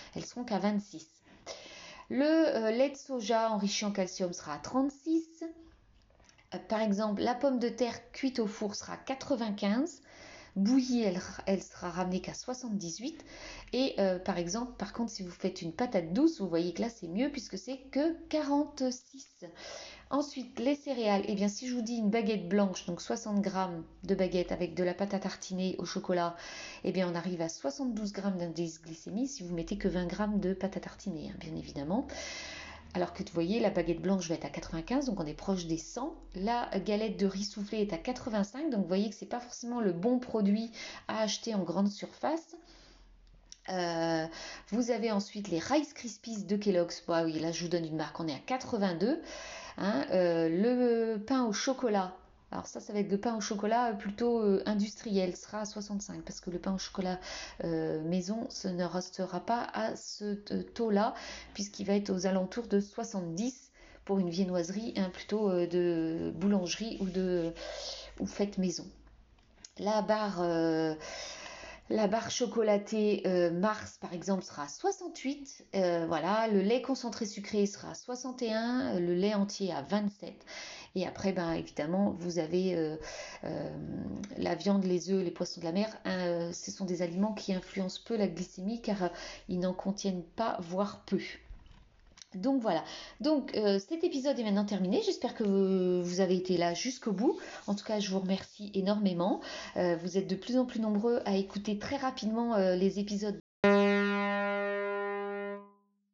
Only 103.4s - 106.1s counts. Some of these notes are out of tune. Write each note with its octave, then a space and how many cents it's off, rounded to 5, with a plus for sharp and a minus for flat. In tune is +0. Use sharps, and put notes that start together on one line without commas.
G3 +45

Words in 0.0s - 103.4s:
elles seront qu'à 26. Le lait de soja enrichi en calcium sera à 36. Euh, par exemple, la pomme de terre cuite au four sera 95, bouillie, elle, sera ramenée qu'à 78. Et euh, par exemple, par contre, si vous faites une patate douce, vous voyez que là c'est mieux puisque c'est que 46. Ensuite, les céréales. Eh bien, si je vous dis une baguette blanche, donc 60 grammes de baguette avec de la pâte à tartiner au chocolat, eh bien, on arrive à 72 grammes d'indice glycémie si vous mettez que 20 grammes de pâte à tartiner, hein, bien évidemment. Alors que vous voyez, la baguette blanche va être à 95, donc on est proche des 100. La galette de riz soufflé est à 85, donc vous voyez que c'est pas forcément le bon produit à acheter en grande surface. Euh, vous avez ensuite les Rice Krispies de Kellogg's. Bah oui, là je vous donne une marque, on est à 82. Hein. Euh, le pain au chocolat alors ça, ça va être le pain au chocolat plutôt euh, industriel, sera à 65 parce que le pain au chocolat euh, maison, ce ne restera pas à ce euh, taux-là puisqu'il va être aux alentours de 70 pour une viennoiserie, hein, plutôt de boulangerie ou de ou fête maison. La barre la barre chocolatée euh, Mars, par exemple, sera à 68. Euh, voilà, le lait concentré sucré sera à 61, le lait entier à 27. Et après, ben, évidemment, vous avez euh, la viande, les œufs, les poissons de la mer. Ce sont des aliments qui influencent peu la glycémie car ils n'en contiennent pas, voire peu. Donc voilà, donc euh, cet épisode est maintenant terminé. J'espère que vous, avez été là jusqu'au bout. En tout cas, je vous remercie énormément. Euh, vous êtes de plus en plus nombreux à écouter très rapidement euh, les épisodes